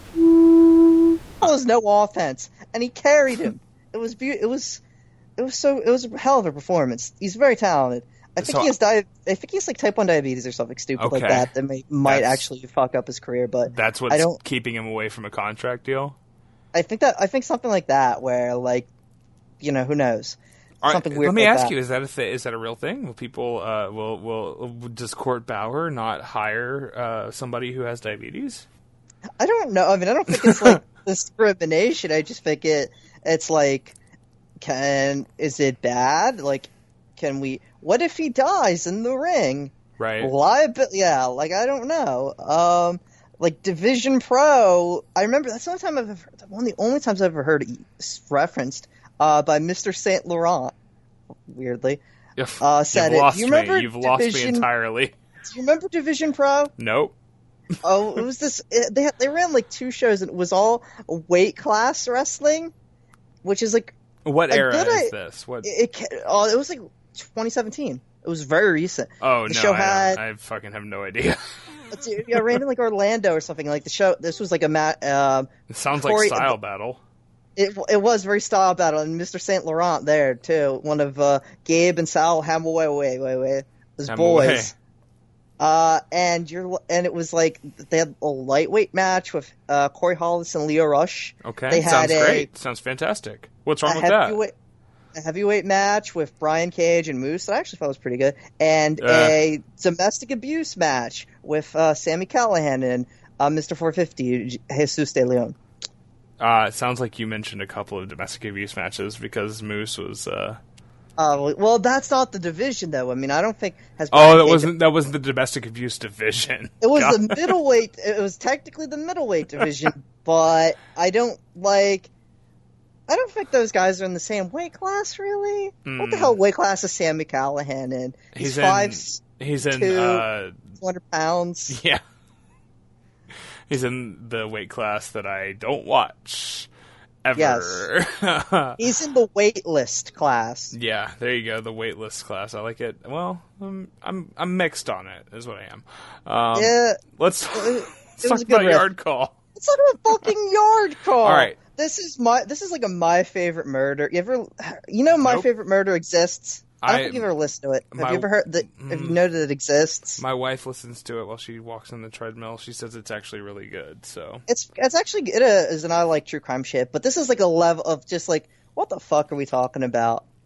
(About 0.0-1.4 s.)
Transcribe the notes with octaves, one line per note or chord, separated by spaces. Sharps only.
E4